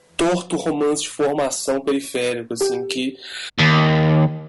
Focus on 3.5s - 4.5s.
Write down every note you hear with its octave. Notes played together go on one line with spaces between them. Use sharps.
D#2